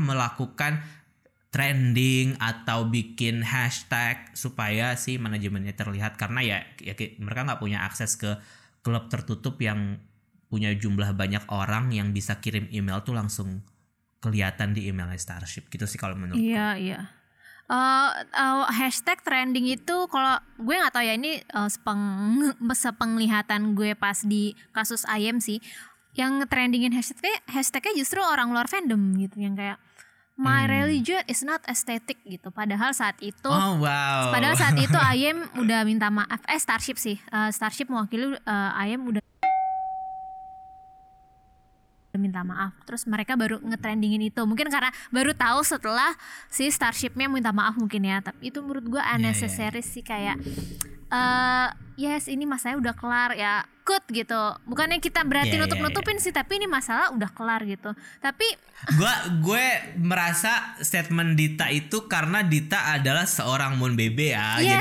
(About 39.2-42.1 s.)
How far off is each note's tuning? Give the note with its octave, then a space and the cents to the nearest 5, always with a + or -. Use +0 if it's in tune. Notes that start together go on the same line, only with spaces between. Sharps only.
F#5 +45